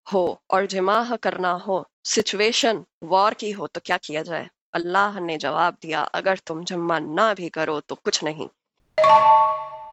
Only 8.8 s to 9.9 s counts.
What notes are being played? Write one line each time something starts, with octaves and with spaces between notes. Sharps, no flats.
D#5
C#6
A5
C#6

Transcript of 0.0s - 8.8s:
हो और जिमाह करना हो सिचुएशन वॉर की हो तो क्या किया जाए? अल्लाह ने जवाब दिया, अगर तुम जमा ना भी करो तो कुछ नहीं।